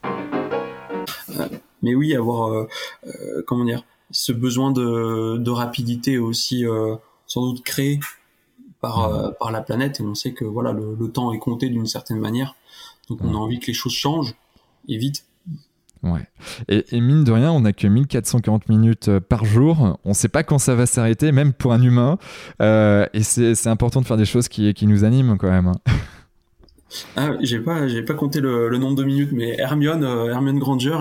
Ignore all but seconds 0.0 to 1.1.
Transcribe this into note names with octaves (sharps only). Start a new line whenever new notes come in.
C2 G#2 F#3 A#4 C6
D4
G#2 D3 C4 D#4 F#4 G#4
C2 A#4 B4 C#5 G#5
F#3 A#3 D4 A#4